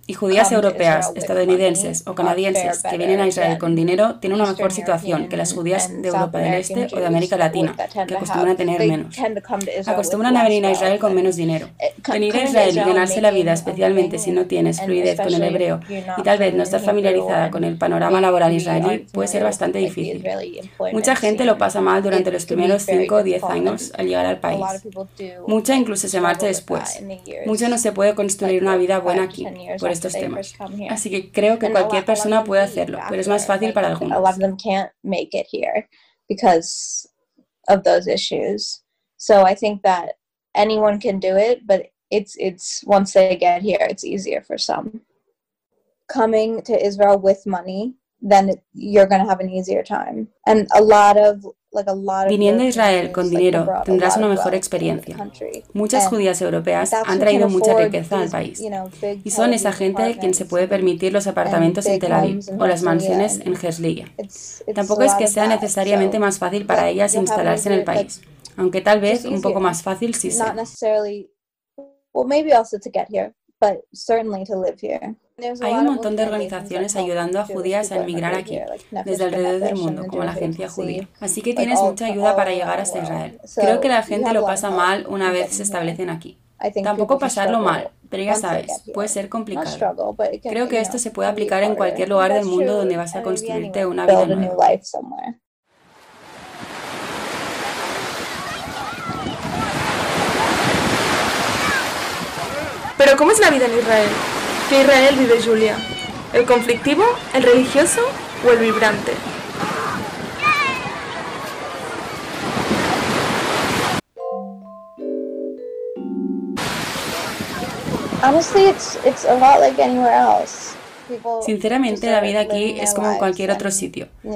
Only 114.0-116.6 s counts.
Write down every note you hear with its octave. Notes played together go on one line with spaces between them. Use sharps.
A#4 C5 F5 F#5 C6
G3
E5 C6
C4 D#4 G4 A4 C#5 D5
A4 B4
G3 A3 C4 C#4 F4 F#4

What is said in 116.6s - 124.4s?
Sinceramente, la vida aquí es como en cualquier otro sitio.